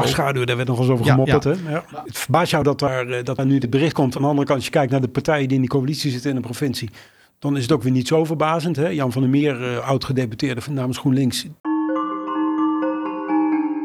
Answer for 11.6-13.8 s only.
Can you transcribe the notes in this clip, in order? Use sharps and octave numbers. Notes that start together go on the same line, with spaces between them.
D#4 B5 C#6
C5
C6 D6
G4
A#5 C6
D#4
D#4 C6 D6
C5 A#5 C6
G4 A5 B5
D#4 G#5 A#5
D4 G5 A5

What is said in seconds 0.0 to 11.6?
slagschaduw, daar werd nog eens over Ja, gemopperd. ja. Hè? Ja. Het verbaast jou dat daar, eh, dat daar nu het bericht komt. Aan de andere kant, als je kijkt naar de partijen die in die coalitie zitten in de provincie. Dan is het ook weer niet zo verbazend. Hè? Jan van der Meer, eh, oud-gedeputeerde van namens GroenLinks.